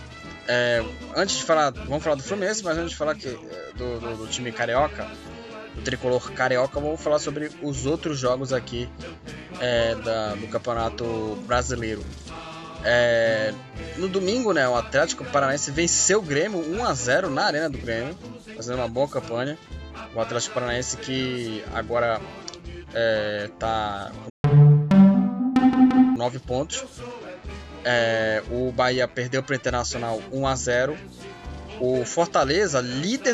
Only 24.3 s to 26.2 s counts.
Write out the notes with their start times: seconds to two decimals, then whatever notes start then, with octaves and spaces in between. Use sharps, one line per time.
24.44 D3
24.91 G3
25.14 B3
25.39 C4
25.56 C4
25.73 C4
25.91 C4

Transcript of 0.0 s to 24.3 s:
é, antes de falar, vamos falar do Fluminense, mas antes de falar que, é, do, do, do, time carioca, do tricolor carioca, vamos falar sobre os outros jogos aqui é, da, do Campeonato Brasileiro. É, no domingo, né, o Atlético Paranaense venceu o Grêmio 1 a 0 na Arena do Grêmio, fazendo uma boa campanha. O Atlético Paranaense que agora está é, com